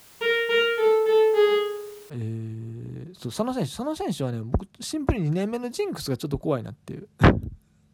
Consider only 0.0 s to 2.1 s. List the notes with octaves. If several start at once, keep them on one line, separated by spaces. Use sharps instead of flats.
A#4
A#4
A4
A4
G#4